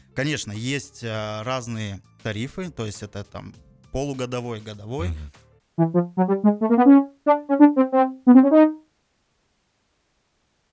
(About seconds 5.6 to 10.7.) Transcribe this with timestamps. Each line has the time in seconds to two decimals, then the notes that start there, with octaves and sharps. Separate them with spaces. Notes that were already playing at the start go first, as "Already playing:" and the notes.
5.78 E3
5.94 F3
6.17 F#3
6.28 G3
6.44 G#3
6.61 A3
6.69 A#3
6.77 B3
6.85 C#4
7.26 D4
7.49 C#4
7.59 D4
7.76 C4
7.92 C4
8.27 B3
8.34 C4
8.43 C#4
8.51 D#4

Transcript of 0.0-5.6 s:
Конечно, есть разные тарифы, то есть это там полугодовой, годовой, mm-hmm.